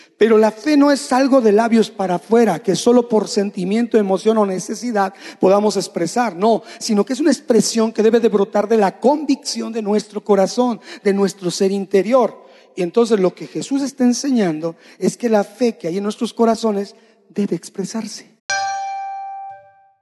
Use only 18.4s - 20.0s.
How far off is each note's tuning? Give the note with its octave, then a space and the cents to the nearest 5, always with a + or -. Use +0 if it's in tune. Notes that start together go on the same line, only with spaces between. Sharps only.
D5 +0 G5 +0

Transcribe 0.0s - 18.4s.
Pero la fe no es algo de labios para afuera, que solo por sentimiento, emoción o necesidad podamos expresar, no, sino que es una expresión que debe de brotar de la convicción de nuestro corazón, de nuestro ser interior. Y entonces lo que Jesús está enseñando es que la fe que hay en nuestros corazones debe expresarse.